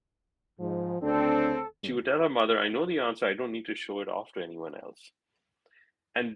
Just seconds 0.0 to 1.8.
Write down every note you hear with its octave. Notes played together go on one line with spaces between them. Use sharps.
G#2 F3
D2 C#3 C4 D4 A4